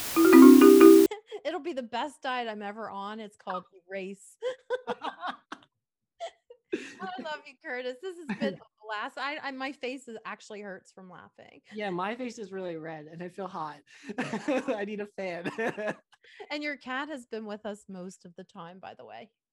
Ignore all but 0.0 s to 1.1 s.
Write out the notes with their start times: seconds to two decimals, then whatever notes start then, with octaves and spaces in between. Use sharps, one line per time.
0.16 E4
0.25 F#4
0.33 C4 E4
0.42 D4 F#4
0.61 E4 G4
0.81 E4 G4